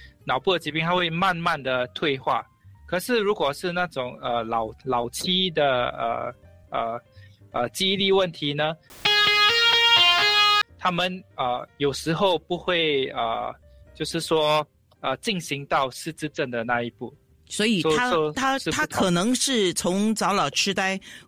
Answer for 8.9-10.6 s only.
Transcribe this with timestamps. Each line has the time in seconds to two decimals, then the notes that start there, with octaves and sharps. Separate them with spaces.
9.06 G#4
9.27 G#4
9.50 A#4
9.73 A#4
9.96 F4
10.18 G#4